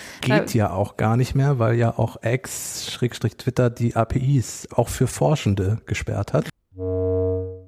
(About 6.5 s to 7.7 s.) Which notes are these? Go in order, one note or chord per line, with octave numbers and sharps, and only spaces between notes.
F#2